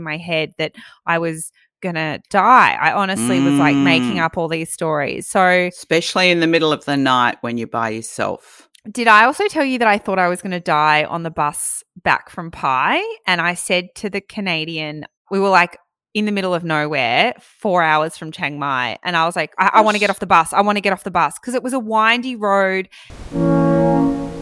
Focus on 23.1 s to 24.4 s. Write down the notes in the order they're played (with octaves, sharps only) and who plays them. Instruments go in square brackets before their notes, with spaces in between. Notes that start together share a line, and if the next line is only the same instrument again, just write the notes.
[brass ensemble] E3 A#3 C#4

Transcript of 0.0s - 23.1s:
my head that I was going to die. I honestly was like making Mm. up all these stories. So, Especially in the middle of the night when you're by yourself. did I also tell you that I thought I was going to die on the bus back from Pai? And I said to the Canadian, we were like in the middle of nowhere, four hours from Chiang Mai. And I was like, I, I want to get off the bus. I want to get off the bus because it was a windy road